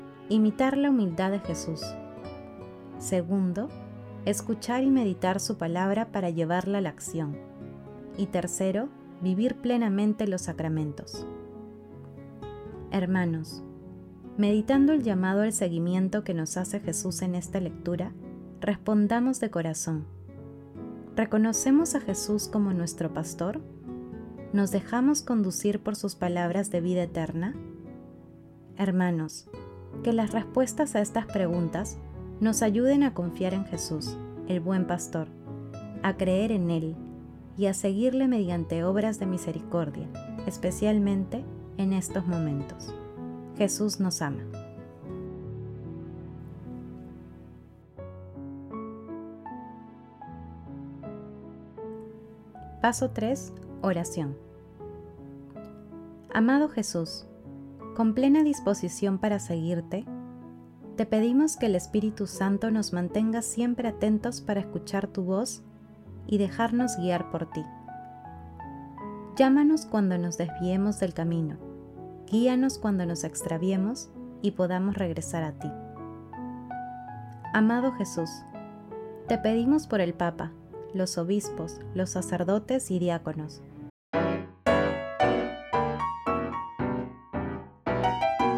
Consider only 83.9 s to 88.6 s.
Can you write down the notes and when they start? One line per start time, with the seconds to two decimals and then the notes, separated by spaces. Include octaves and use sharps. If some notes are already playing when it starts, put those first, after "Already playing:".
84.13 F#2 E3 G3 C#4 E4
84.66 E2 D3 G3 B3 C#5 E5
85.20 A#1 A#2 F#3 B3 E4 D5 F#5
85.73 D2 D3 A#3 D4 G5 B5
85.99 A#5 C#6
86.26 E2 B2 A#3 C#4 E4 C#6 E6
86.52 A#5 C#6
86.79 C#2 B2 G3 B3
87.33 E1 E2 C#3 G3
87.86 B1 B2 G3 B3 E4
88.04 F#5 A#5
88.21 E5 G5
88.39 B2 F#3 A#3 G5 B5